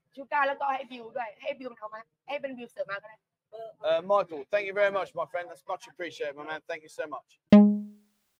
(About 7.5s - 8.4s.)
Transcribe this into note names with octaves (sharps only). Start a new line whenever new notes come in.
G#3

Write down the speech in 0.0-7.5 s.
ชูการ์แล้วก็ให้บิวด้วย ให้บิวมันเอามาให้เป็นบิวเสิร์ฟมาก็ได้ Uh, Michael, thank you very much, my friend. That's much appreciated, my man. Thank you so much.